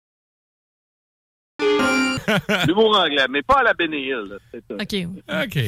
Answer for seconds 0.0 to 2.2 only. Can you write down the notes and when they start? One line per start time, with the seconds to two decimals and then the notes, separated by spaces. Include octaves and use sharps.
1.59 D4 G#4
1.79 C4 F6 D7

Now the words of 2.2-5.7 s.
L'humour anglais, mais pas à la Benny Hill. là. C'est un, OK. un